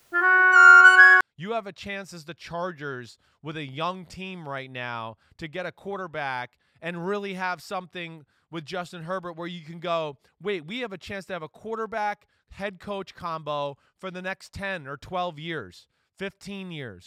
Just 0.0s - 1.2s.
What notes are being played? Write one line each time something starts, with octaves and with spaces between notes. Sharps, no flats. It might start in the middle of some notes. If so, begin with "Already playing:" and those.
F4
F#4
F#6
F6
F#6
G#6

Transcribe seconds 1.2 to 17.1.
You have a chance as the Chargers with a young team right now to get a quarterback and really have something with Justin Herbert where you can go, wait, we have a chance to have a quarterback head coach combo for the next 10 or 12 years. 15 years.